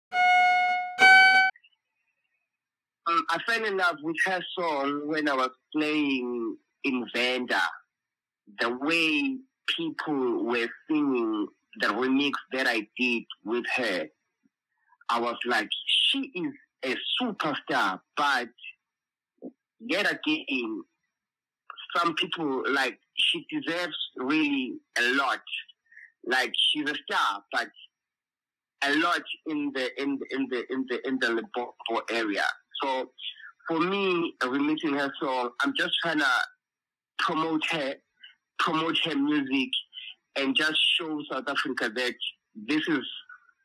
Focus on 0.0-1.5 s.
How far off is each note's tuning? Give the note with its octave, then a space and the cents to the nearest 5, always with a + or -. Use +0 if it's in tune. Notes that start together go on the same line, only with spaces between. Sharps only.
F#5 -35
F#5 +45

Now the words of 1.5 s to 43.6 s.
Um, I fell in love with her song when I was playing in Venda. The way people were singing the remix that I did with her, I was like, she is a superstar, but yet again, some people like she deserves really a lot. Like she's a star, but a lot in the in the in the in the in the Limpopo area. So for me, releasing her song, I'm just trying to promote her, promote her music, and just show South Africa that this is